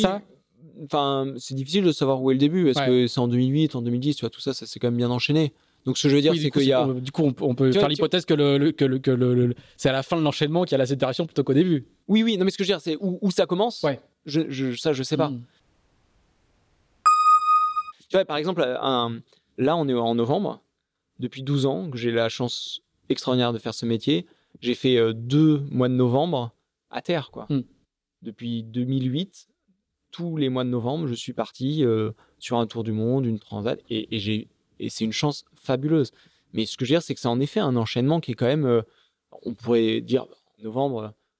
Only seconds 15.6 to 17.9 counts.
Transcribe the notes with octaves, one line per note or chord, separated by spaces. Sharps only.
D#6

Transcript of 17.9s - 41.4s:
Tu vois, par exemple, un, là, on est en novembre. Depuis 12 ans que j'ai la chance extraordinaire de faire ce métier, j'ai fait euh, deux mois de novembre à terre, quoi. Mm. Depuis 2008, tous les mois de novembre, je suis parti euh, sur un tour du monde, une transat, et, et j'ai et c'est une chance fabuleuse. Mais ce que je veux dire, c'est que c'est en effet un enchaînement qui est quand même, euh, on pourrait dire, novembre,